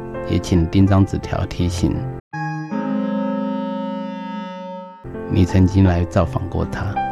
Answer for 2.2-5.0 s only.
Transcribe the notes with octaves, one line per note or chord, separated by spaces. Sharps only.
D#3 G#5
F#3 G#3 C4